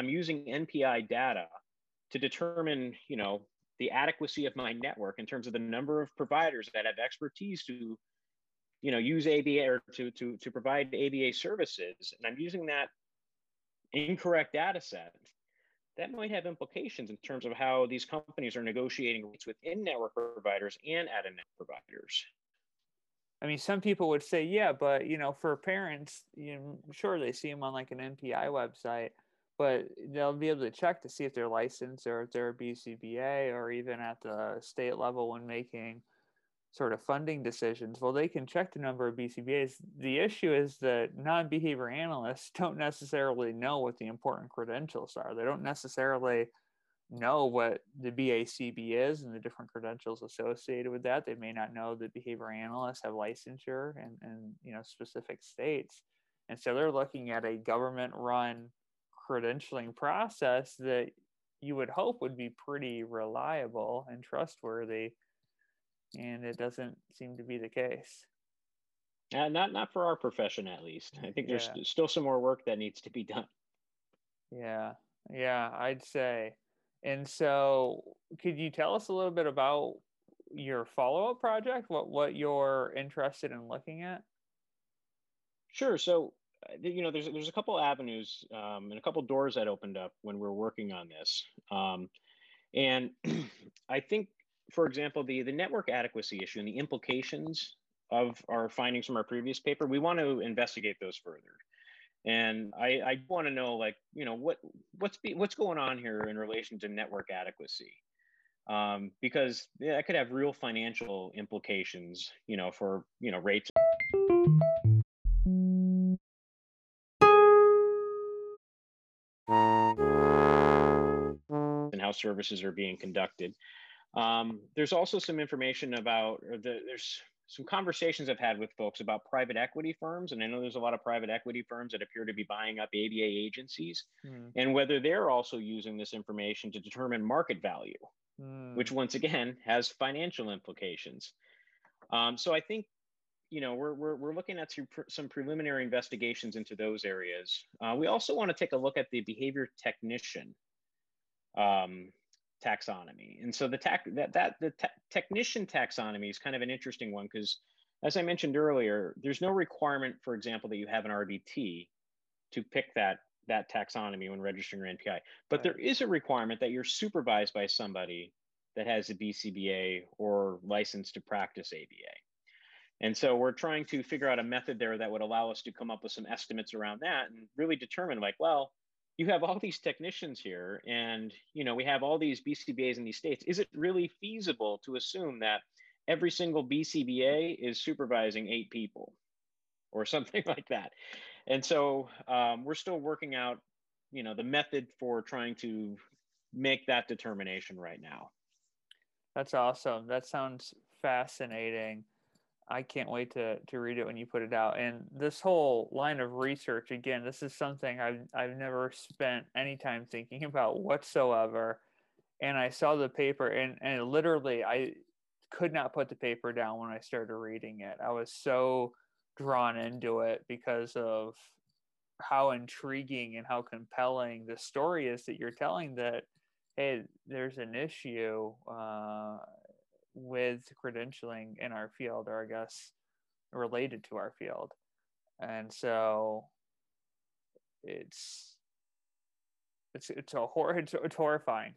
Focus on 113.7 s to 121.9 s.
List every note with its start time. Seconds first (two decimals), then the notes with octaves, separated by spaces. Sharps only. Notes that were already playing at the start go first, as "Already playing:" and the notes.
113.76 E5
114.00 C7
114.14 G4
114.30 F4
114.47 D#3
114.61 E5
114.85 A2
115.25 E1
115.46 F#3
117.21 G#4
119.49 A2 A#5
119.98 D2 G#4
121.51 D3